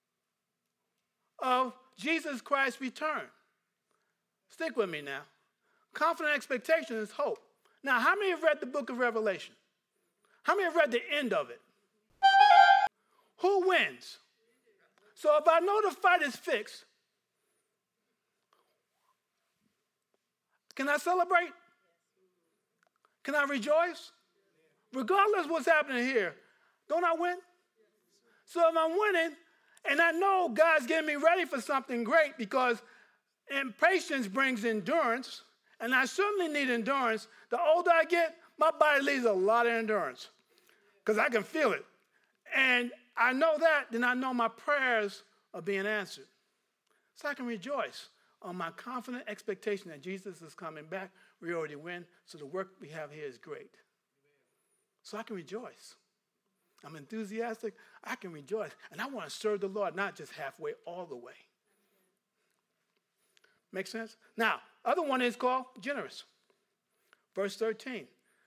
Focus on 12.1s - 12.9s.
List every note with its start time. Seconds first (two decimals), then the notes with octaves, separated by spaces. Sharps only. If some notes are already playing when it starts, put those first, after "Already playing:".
12.23 G5
12.40 G#5
12.51 F5
12.57 G5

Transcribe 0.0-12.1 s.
of Jesus Christ's return. Stick with me now. Confident expectation is hope. Now, how many have read the book of Revelation? How many have read the end of it?